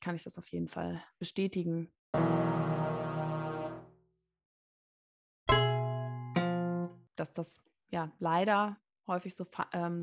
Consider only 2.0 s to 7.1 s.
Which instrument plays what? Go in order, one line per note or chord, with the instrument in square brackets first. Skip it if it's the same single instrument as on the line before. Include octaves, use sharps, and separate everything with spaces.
[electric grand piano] B1 E3 [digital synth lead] D#3
[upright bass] B2 [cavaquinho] G#4 C6 [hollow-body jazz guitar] E5
[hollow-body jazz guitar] F3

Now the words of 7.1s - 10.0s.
dass das ja leider häufig so, ähm,